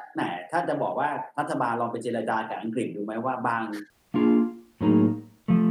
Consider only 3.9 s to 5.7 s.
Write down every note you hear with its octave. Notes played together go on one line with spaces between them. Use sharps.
A#3 D4 F4 G#4
A2 F#3 A#3 D#4 G#4
F3 A3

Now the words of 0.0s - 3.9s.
แหมถ้าจะบอกว่ารัฐบาลลองไปเจรจากับอังกฤษดูไหมว่าบาง